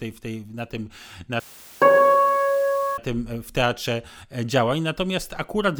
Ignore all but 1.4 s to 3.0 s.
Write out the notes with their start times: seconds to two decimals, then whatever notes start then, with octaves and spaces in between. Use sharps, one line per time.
1.82 C#5